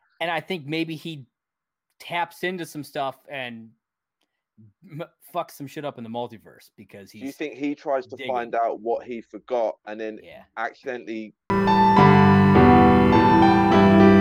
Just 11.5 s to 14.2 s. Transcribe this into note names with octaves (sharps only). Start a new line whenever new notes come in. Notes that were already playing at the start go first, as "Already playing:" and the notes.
Already playing: A2 E3 G3 B5
A5
G2 D3 G3 B5
E2 B2 G3
A2 E3 G3 A5
G5
G2 E3 G3 E4
G4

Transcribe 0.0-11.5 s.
And I think maybe he taps into some stuff and m- fucks some shit up in the multiverse because Do you think he tries to digging. find out what he forgot and then yeah accidentally